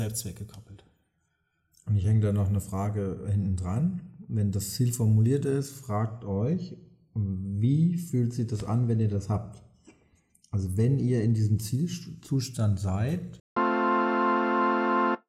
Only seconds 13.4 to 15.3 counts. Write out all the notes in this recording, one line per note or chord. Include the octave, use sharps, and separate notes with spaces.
A3 C4 F4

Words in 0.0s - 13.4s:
Selbstzweck gekoppelt. Und ich hänge da noch eine Frage hinten dran. Wenn das Ziel formuliert ist, fragt euch, wie fühlt sich das an, wenn ihr das habt? Also wenn ihr in diesem Zielzustand seid,